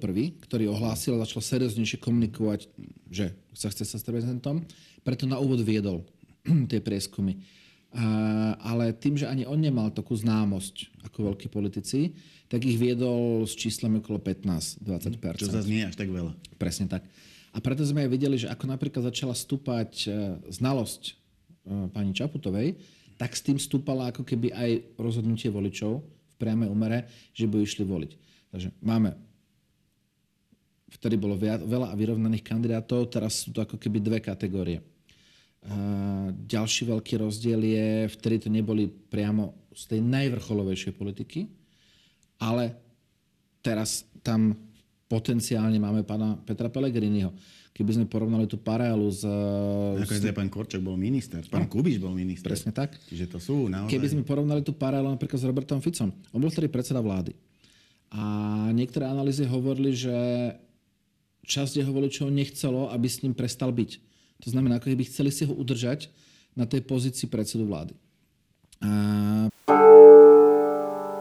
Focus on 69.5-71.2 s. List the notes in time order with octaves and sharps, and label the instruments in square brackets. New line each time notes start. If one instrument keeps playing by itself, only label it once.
[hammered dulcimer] D3 G3 G#4 A4